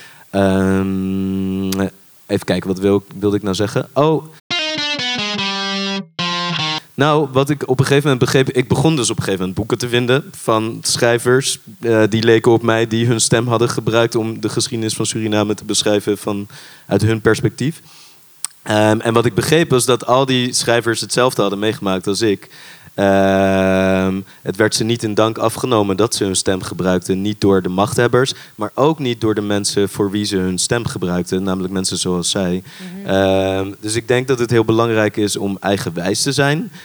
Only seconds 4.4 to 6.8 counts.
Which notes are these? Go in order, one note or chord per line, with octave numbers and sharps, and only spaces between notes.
F4
D#4
D4
B3
G#3
G3
F3
D#3